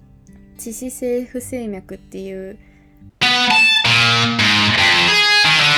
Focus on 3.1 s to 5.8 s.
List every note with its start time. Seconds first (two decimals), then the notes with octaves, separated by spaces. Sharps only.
3.23 B3
3.51 A5
3.85 A#2
4.39 G#2
4.78 F2
5.08 G#4
5.46 D#3
5.61 D3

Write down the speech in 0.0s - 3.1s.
致死性不整脈っていう